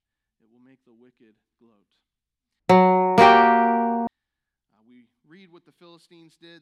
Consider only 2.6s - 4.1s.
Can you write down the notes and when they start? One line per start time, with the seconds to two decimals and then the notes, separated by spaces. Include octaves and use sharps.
2.69 F#3
3.18 A#3 F#4 G4 G5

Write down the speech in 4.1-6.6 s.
Uh, we read what the Philistines did.